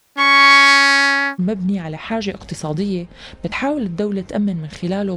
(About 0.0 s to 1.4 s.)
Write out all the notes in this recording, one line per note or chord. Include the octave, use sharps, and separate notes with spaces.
C#4 C#6